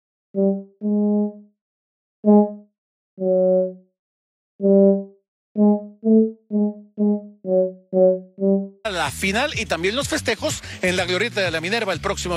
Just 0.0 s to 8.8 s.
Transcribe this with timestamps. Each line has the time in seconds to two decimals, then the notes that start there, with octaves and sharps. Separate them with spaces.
0.36 G3
0.83 G#3
2.25 G#3
3.20 F#3
4.62 G3
5.57 G#3
6.04 A3
6.51 G#3
6.99 G#3
7.46 F#3
7.93 F#3
8.40 G3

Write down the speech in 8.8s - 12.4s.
a la final y también los festejos en la glorieta de la Minerva el próximo